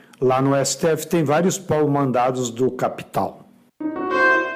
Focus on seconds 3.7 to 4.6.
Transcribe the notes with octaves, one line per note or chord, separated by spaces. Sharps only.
D#4
F#4
F#4 C5
E4
E4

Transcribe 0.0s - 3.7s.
lá no STF tem vários pau-mandados do capital.